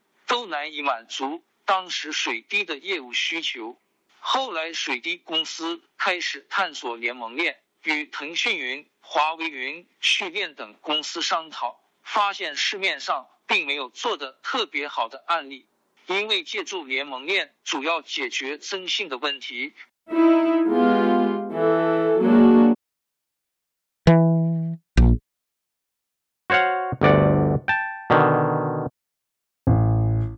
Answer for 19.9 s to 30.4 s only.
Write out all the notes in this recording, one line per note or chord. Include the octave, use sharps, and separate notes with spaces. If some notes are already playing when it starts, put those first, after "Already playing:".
D#4 E4
G#3 B3 F4 G4
E3 A4
F#3 G#3 A#3 D4 F#4
E3
A#1
F#4 C5 C#5 F5 F#5
G1 D2 D5 F#5
G5 A5
B2 D3 D#3
A1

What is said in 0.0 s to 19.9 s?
都难以满足当时水滴的业务需求。后来，水滴公司开始探索联盟链，与腾讯云、华为云、趣链等公司商讨，发现市面上并没有做的特别好的案例。因为借助联盟链主要解决征信的问题，